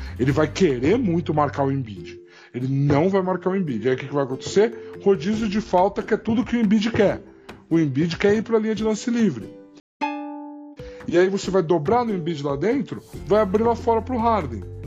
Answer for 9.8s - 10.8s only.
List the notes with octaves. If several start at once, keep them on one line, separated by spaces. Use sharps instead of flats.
D4 G#5 A5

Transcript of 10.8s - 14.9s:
E aí você vai dobrar no Embiid lá dentro, vai abrir lá fora pro Harden.